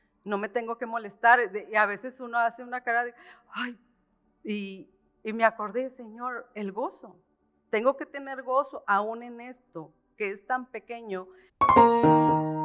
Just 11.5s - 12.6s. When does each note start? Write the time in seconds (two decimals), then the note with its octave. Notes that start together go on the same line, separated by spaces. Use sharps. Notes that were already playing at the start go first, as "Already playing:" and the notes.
11.61 C#6
11.69 C6
11.76 A#3 A#5
12.03 D#3
12.28 D#3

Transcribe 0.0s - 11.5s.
no me tengo que molestar. Y a veces uno hace una cara de, ay, y, y me acordé, Señor, el gozo. Tengo que tener gozo aún en esto que es tan pequeño,